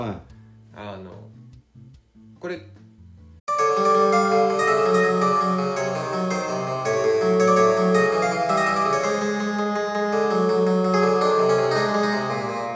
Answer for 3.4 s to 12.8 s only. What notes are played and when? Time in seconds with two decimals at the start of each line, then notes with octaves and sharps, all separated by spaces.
3.48 D5
3.59 D3 C#5
3.77 G3
3.85 D5
3.95 G3
4.13 G3 F5
4.32 D3
4.50 D3
4.59 D#5
4.68 C#3 E5
4.86 F#3
4.94 D#5
5.04 F#3
5.22 C#3 D5
5.41 F#3
5.59 C#3
5.76 C3 C#5
5.95 D#3
6.13 F#3
6.31 D#3 C5
6.49 C3
6.67 C3
6.85 A2 C#5
7.04 A2
7.21 F#3
7.40 F#3 C#5
7.48 D5
7.57 A2 C#5
7.77 F#3
7.95 C#3 D#5
8.12 E3
8.22 F5
8.31 E3
8.49 G3 E5
8.57 D#5
8.67 E3 E5
8.76 D5
8.85 C#3
8.93 C#5
9.04 G#3 C5
9.21 G#3
9.40 G#3
9.59 G#3
9.76 G#3
9.95 G#3
10.13 D3
10.31 F#3
10.49 F#3
10.67 F#3
10.85 F#3
10.94 G#4
11.03 D3
11.21 D#3 D4
11.39 C3
11.49 C#4
11.58 C3
11.71 D#4
11.76 G#3 D4
11.94 G#3
12.03 D#4
12.13 C3
12.30 A#2
12.49 A#2